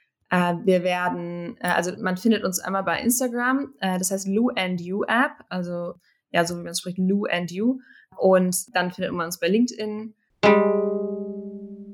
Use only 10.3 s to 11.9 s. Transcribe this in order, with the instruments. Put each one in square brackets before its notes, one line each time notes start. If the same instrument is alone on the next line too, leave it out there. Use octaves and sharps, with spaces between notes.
[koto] G3 G#3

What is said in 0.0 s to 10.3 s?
äh, wir werden, äh, also man findet uns einmal bei Instagram, äh, das heißt Lou and You App, also ja, so wie man es spricht, Lou and You. Und dann findet man uns bei LinkedIn,